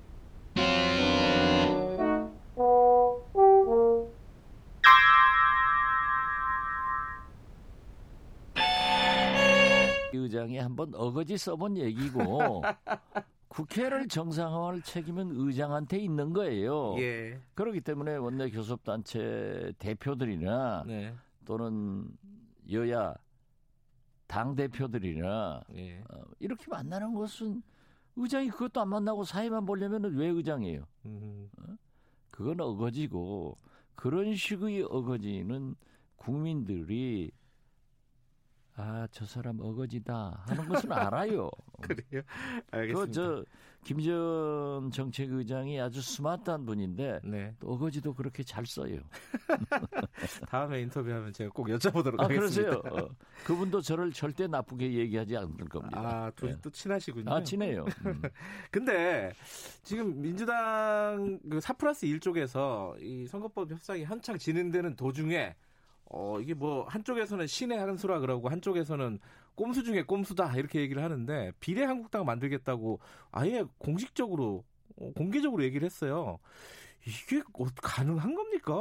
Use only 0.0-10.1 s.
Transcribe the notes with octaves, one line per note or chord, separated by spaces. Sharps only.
F#3 C4 F4
D#3 B3 D4
A3 D#4 F#4
B3
G4
A#3
C6 D6 E6 G6 G#6 A#6
C2 F#5 A5 A6
C#5